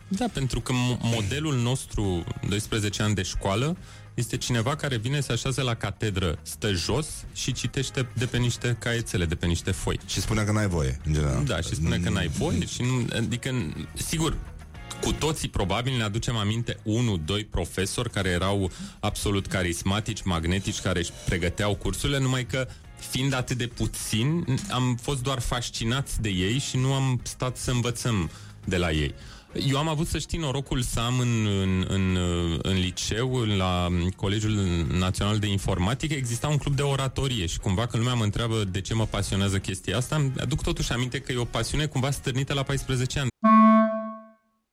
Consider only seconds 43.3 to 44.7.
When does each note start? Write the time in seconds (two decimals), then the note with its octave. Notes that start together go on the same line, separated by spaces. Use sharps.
43.44 A3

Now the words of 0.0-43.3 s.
Da, da, pentru că mo- modelul nostru 12 ani de școală este cineva care vine să așează la catedră, stă jos și citește de pe niște caiețele, de pe niște foi. Și spune că n-ai voie, în general. Da, și spune că n-ai voie și nu, adică, sigur, cu toții probabil ne aducem aminte unu, doi profesori care erau absolut carismatici, magnetici, care își pregăteau cursurile, numai că fiind atât de puțin, am fost doar fascinați de ei și nu am stat să învățăm de la ei. Eu am avut, să știi, norocul să am în, în, în, în liceu, la Colegiul Național de Informatică, exista un club de oratorie și cumva când lumea mă întreabă de ce mă pasionează chestia asta, îmi aduc totuși aminte că e o pasiune cumva stârnită la 14 ani.